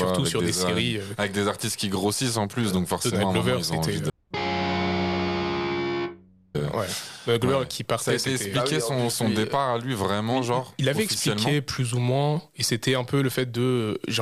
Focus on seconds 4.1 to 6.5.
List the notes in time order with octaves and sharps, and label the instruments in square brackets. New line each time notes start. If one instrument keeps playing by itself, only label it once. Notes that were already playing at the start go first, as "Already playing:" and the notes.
[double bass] F#2 [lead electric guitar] F4 G#4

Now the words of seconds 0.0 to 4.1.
surtout avec sur des, des séries euh, Avec des artistes qui grossissent en plus, donc forcément, à un moment, Glover ils ont c'était envie de.